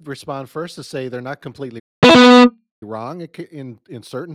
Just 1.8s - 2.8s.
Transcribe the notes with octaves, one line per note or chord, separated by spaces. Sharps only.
B3
E4
B3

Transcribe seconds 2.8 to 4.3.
wrong in in certain